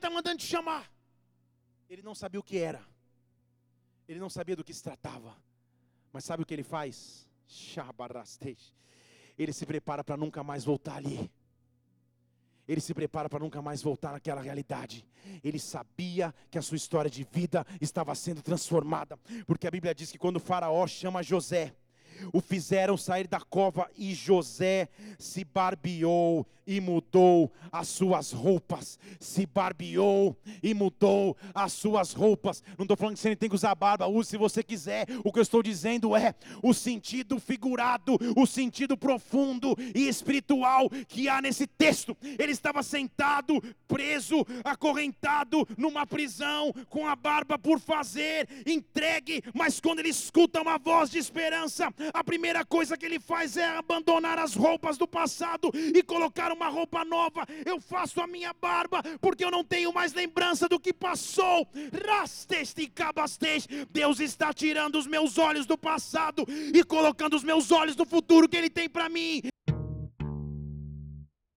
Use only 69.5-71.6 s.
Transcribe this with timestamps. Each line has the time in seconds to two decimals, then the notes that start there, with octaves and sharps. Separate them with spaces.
69.68 D2 A#2 D3 D#3
70.20 D2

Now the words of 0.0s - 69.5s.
está mandando te chamar. Ele não sabia o que era, ele não sabia do que se tratava mas sabe o que ele faz? Ele se prepara para nunca mais voltar ali. Ele se prepara para nunca mais voltar naquela realidade. Ele sabia que a sua história de vida estava sendo transformada, porque a Bíblia diz que quando Faraó chama José, o fizeram sair da cova e José se barbeou e mudou as suas roupas. Se barbeou e mudou as suas roupas. Não estou falando que você tem que usar barba, use se você quiser. O que eu estou dizendo é o sentido figurado, o sentido profundo e espiritual que há nesse texto. Ele estava sentado, preso, acorrentado numa prisão, com a barba por fazer, entregue, mas quando ele escuta uma voz de esperança, a primeira coisa que ele faz é abandonar as roupas do passado e colocar uma roupa nova. Eu faço a minha barba porque eu não tenho mais lembrança do que passou. Rasteste cabasteste. Deus está tirando os meus olhos do passado e colocando os meus olhos no futuro que Ele tem para mim.